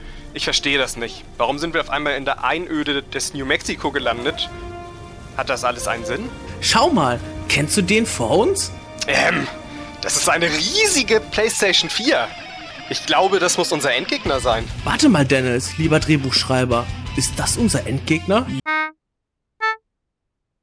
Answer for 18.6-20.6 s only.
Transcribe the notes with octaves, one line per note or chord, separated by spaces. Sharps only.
D#4
A4